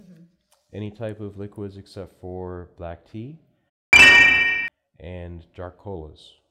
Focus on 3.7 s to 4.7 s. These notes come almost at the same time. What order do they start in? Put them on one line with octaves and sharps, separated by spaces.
D7 F#7 E7 A#6